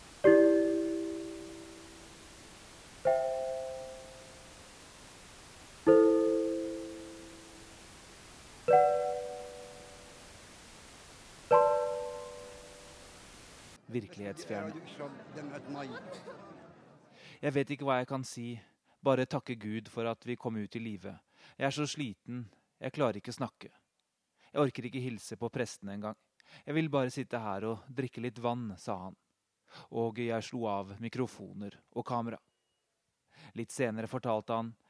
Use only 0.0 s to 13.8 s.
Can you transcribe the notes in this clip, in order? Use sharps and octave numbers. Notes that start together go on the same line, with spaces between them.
E4 G4 D5
C5 E5 G5
E4 A4 C5
B4 D5 F#5
B4 D5 A5 C6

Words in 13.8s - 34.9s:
virkelighetsfjerne. Jeg vet ikke hva jeg kan si, bare takke Gud for at vi kom ut i live. Jeg er så sliten, jeg klarer ikke snakke. Jeg orker ikke hilse på prestene engang. Jeg vil bare sitte her og drikke litt vann, sa han og jeg slo av mikrofoner og kamera. Litt senere fortalte han,